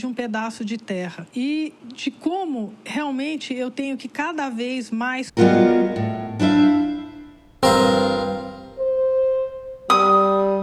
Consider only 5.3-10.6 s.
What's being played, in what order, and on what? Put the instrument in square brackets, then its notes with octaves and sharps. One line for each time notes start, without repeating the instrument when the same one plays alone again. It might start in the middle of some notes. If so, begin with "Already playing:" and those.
[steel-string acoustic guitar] G3 G#3 B3 F4 F#4 A#4
A2
D4 E4 C5 E5 F5
[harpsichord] G2 F4 A#4 [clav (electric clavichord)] C4
[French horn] C5
[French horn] G3 [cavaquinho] D#6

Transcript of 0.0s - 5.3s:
de um pedaço de terra e de como realmente eu tenho que cada vez mais